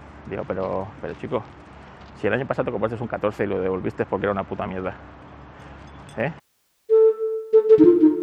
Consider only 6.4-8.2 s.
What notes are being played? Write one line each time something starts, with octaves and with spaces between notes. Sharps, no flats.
A4
A4
A4
D#4
F4
D#4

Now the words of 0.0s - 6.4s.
Digo, pero, pero chico, si el año pasado te compraste un 14 y lo devolviste porque era una puta mierda. ¿eh?